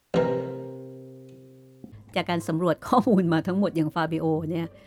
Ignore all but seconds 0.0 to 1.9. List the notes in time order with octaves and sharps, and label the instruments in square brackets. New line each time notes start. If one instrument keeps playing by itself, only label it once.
[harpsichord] A1 E3 [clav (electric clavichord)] C3 A#4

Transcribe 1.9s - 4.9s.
จากการสำรวจข้อมูลมาทั้งหมดอย่างฟาบิโอเนี่ย